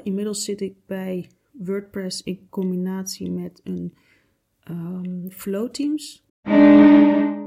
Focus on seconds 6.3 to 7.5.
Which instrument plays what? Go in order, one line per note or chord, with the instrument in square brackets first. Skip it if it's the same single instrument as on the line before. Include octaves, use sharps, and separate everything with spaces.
[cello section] G#3 D4 D#4